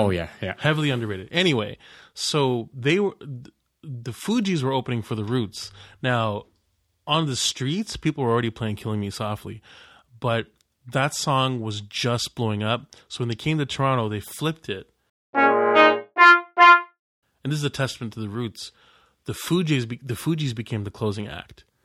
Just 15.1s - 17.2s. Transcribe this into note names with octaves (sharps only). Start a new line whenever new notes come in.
A#2 G#3 C#4
D#4
F4
F4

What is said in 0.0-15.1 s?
Oh, yeah, yeah. Heavily underrated. Anyway, so they were the Fugees were opening for the Roots. Now, on the streets, people were already playing Killing Me Softly. But that song was just blowing up. So when they came to Toronto, they flipped it.